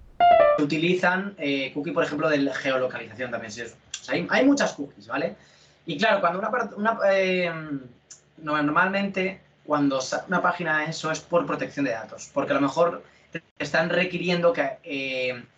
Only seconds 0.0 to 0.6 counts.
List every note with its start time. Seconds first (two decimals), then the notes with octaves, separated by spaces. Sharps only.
0.20 F5
0.31 E5
0.40 D5